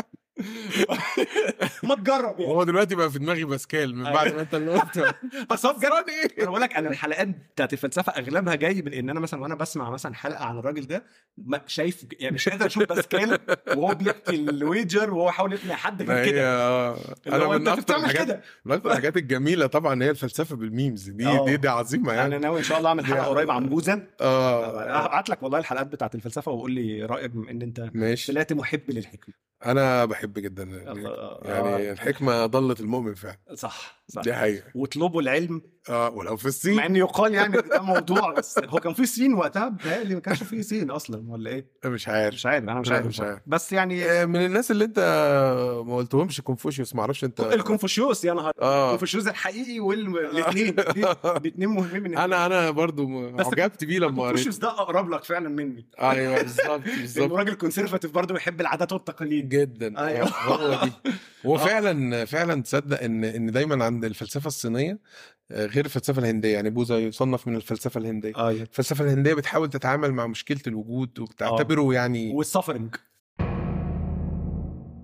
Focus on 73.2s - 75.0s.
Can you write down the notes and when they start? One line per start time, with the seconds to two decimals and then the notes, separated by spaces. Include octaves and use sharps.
73.39 F1 D#2 F#3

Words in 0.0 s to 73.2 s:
ما تجرب يعني. هو دلوقتي بقى في دماغي باسكال من بعد ما انت اللي قلت بس هو بجد أنا بقول لك أنا الحلقات بتاعت الفلسفة أغلبها جاي من إن أنا مثلا وأنا بسمع مثلا حلقة عن الراجل ده ما شايف يعني مش قادر أشوف باسكال وهو بيحكي ال wager وهو يحاول يقنع حد غير هي كده. اللي أنا من أكتر الحاجات من أكتر الحاجات الجميلة طبعا هي الفلسفة بال memes. دي آه. دي, دي عظيمة يعني. أنا ناوي إن شاء الله أعمل حلقة يعني- قريب عن بوذا. آه. هبعت لك والله الحلقات بتاعت الفلسفة وقول لي رأيك بما إن أنت ماشي. طلعت محب للحكمة. أنا بحب جدا. الله. يعني الحكمة ضالة المؤمن فعلا. صح صح. دي حقيقة. واطلبوا العلم. آه ولو في مع الصين إن يقال يعني ده موضوع بس هو كان في صين وقتها بيتهيألي ما كانش في صين أصلا ولا إيه؟ مش عارف. مش عارف أنا مش عارف. مش عارف. بس يعني آه، من الناس اللي أنت ما قلتهمش كونفوشيوس ما أعرفش أنت الكونفوشيوس يا نهار. آه. الكونفوشيوس الحقيقي والاثنين الاثنين مهمين أنا أنا برضو عجبت بيه لما قريت. الكونفوشيوس ده أقرب لك فعلا مني. أيوه بالظبط بالظبط. راجل conservative برضه بيحب العادات والتقاليد. جدا. أيوة. آه، هو دي. هو فعلا فعلا تصدق إن إن دايما عند الفلسفة الصينية آه، غير الفلسفة الهندية. يعني بوذا يصنف من الفلسفة الهندية. أيوه الفلسفة الهندية بتحاول تتعامل مع مشكلة الوجود وبتعتبره يعني وال suffering